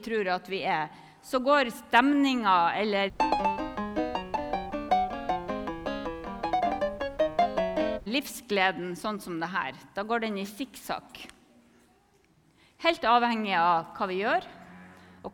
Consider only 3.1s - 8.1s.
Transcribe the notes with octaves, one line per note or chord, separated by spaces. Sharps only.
C4 D#4 A5
G#5
G3
A5
C4 D#4
G#3
B3 D#4
F#3 A#5
B3 D4 A5
F#3 G5
A3 D4
G3 F#5
A#3 C#4
F3 F#5
G#3 C4
E3
G#3 C#4
E3
G3 A#3
E3 G#5
F#5
G#3 B3 D4 F5
G5
G#3 D5
C#4 C#5
D#3 D#5
G#3 C4 F5
F#3 E5
A3 C4 D#4